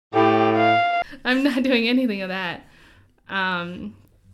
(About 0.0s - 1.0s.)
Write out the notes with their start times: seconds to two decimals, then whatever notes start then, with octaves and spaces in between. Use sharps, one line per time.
0.14 A2 G4
0.57 F5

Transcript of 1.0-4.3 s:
I'm not doing anything of that. Um,